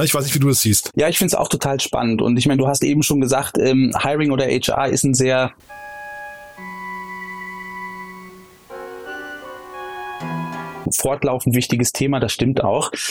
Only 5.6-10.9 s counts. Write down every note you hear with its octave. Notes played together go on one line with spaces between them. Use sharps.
D5 G#5
F#3 B5 C#6
C4 F#4 A#4 G#5
D4 G4 F#6
F#4 C5 D5 B5 C#6
G#5
E2 F3 B5
G3 C#4 F4 G4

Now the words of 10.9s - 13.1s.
fortlaufend wichtiges Thema. Das stimmt auch.